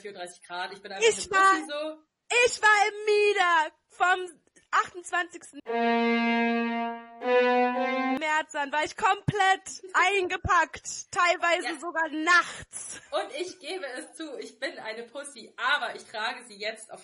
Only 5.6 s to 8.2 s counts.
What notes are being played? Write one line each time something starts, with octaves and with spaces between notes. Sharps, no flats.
A#3
B3
C4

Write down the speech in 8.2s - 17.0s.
März an, war ich komplett eingepackt, teilweise Ja. sogar nachts. Und ich gebe es zu, ich bin eine Pussy, aber ich trage sie jetzt auf